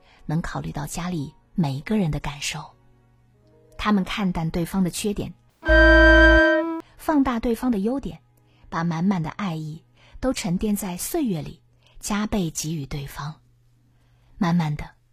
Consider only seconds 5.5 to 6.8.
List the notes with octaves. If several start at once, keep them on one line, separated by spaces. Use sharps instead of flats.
A1 E4 D#5 G6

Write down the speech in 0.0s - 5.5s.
能考虑到家里每个人的感受。他们看淡对方的缺点，